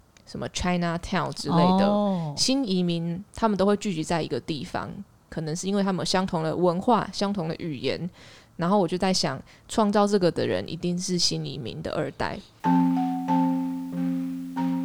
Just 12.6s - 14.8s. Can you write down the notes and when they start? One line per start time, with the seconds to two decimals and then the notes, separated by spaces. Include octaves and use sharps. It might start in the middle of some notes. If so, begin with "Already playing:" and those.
12.64 F3 C4 A5
12.97 F#5
13.28 F3 C4 A5
13.92 F3 C4
14.56 F3 C4 A#5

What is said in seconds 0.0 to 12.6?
什么 China Town 之类的新移民，他们都会聚集在一个地方，可能是因为他们有相同的文化、相同的语言。然后我就在想，创造这个的人一定是新移民的二代，